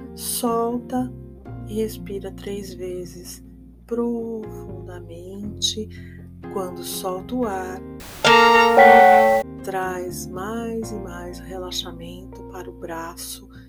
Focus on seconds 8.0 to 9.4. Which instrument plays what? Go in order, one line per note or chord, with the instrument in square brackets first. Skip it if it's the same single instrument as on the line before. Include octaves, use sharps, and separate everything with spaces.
[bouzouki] A#3 F5 [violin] A4 A#5
[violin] A3 [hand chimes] C#5 G5 B6 [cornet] F#5